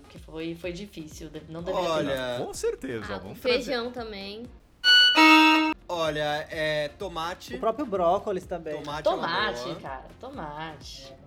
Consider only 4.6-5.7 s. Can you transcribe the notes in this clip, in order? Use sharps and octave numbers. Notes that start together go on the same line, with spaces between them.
F#6
D#4 E6